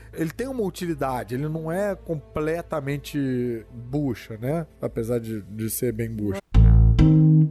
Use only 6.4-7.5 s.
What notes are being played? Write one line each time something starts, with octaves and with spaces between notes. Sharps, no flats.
A1
D#3 C4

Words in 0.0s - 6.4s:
Ele tem uma utilidade, ele não é completamente bucha, né? Apesar de, de ser bem bucha.